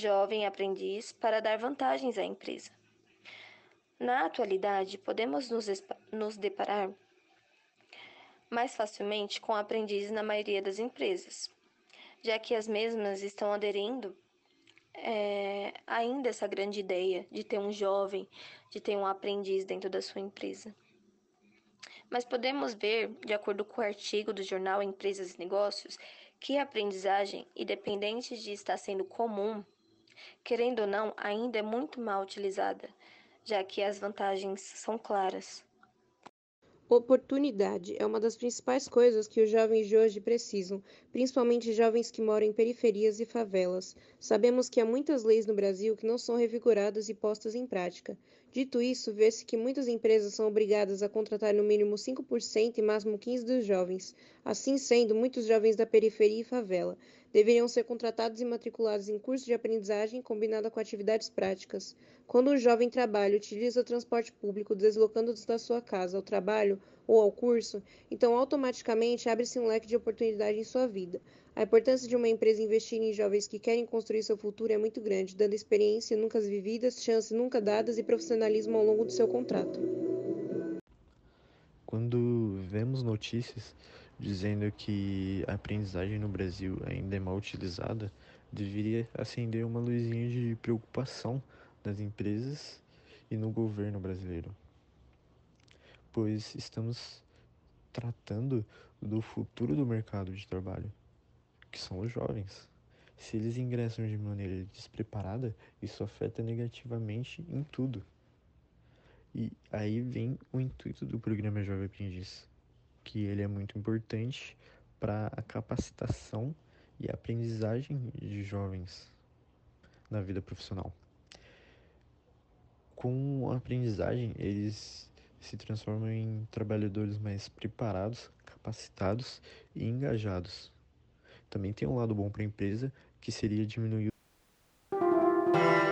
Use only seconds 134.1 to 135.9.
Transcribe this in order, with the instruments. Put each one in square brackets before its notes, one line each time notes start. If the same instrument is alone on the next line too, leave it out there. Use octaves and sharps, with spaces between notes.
[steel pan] G4
F4
E4
F4
F4
[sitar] E3 G3 [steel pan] G4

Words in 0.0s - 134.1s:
jovem aprendiz para dar vantagens à empresa. Na atualidade, podemos nos, nos deparar mais facilmente com aprendizes na maioria das empresas, já que as mesmas estão aderindo é, ainda essa grande ideia de ter um jovem, de ter um aprendiz dentro da sua empresa. Mas podemos ver, de acordo com o artigo do jornal Empresas e Negócios, que a aprendizagem, independente de estar sendo comum, querendo ou não, ainda é muito mal utilizada, já que as vantagens são claras. Oportunidade é uma das principais coisas que os jovens de hoje precisam, principalmente jovens que moram em periferias e favelas. Sabemos que há muitas leis no Brasil que não são revigoradas e postas em prática. Dito isso, vê-se que muitas empresas são obrigadas a contratar no mínimo 5% e máximo 15% dos jovens. Assim sendo, muitos jovens da periferia e favela deveriam ser contratados e matriculados em cursos de aprendizagem combinada com atividades práticas. Quando um jovem trabalha utiliza o transporte público deslocando-se da sua casa ao trabalho ou ao curso, então automaticamente abre-se um leque de oportunidade em sua vida. A importância de uma empresa investir em jovens que querem construir seu futuro é muito grande, dando experiência nunca vividas, chances nunca dadas e profissionalismo ao longo do seu contrato. Quando vemos notícias dizendo que a aprendizagem no Brasil ainda é mal utilizada, deveria acender uma luzinha de preocupação nas empresas e no governo brasileiro, pois estamos tratando do futuro do mercado de trabalho que são os jovens. Se eles ingressam de maneira despreparada, isso afeta negativamente em tudo. E aí vem o intuito do programa Jovem Aprendiz, que ele é muito importante para a capacitação e aprendizagem de jovens na vida profissional. Com a aprendizagem, eles se transformam em trabalhadores mais preparados, capacitados e engajados. Também tem um lado bom para a empresa, que seria diminuir